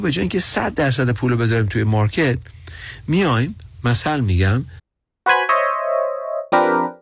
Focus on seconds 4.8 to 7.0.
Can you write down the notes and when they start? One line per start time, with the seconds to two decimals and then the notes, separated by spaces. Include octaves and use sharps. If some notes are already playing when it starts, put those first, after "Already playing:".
5.26 F#4 B4 C5 G#5 B5
5.49 C5 C#5 D#5 E5
6.52 F3 C4 D4 G4 A#4 B4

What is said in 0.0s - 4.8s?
به جای اینکه 100 درصد پول بذاریم توی market میایم مثل میگم